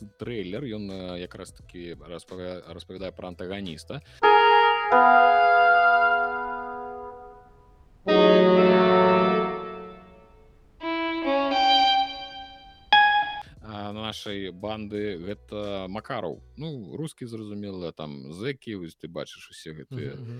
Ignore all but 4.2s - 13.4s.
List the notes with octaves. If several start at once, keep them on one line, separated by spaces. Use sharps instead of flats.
G#4 A#4
B3 F5
A1 F#3 D#4 G#4
A3 A#3 A4
E4
C#4
G5
G#5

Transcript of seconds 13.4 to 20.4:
нашай банды гэта макараў ну рускі зразумела там зэкі вось ты бачыш усе гэтыя